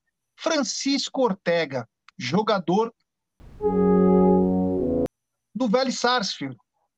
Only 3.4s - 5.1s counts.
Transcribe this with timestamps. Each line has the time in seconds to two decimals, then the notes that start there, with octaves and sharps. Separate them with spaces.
3.63 F#2 F#3 G#4
4.74 E2 C#3